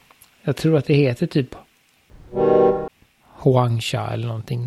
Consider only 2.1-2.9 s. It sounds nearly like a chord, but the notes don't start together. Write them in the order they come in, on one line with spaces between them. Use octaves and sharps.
B2 G3 D#3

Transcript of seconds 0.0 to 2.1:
Jag tror att det heter typ